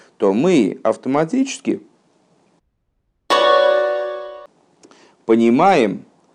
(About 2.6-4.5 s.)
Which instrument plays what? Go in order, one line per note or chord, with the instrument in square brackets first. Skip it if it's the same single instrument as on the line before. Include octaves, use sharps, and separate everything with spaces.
[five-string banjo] F#4 B4 C#5 D5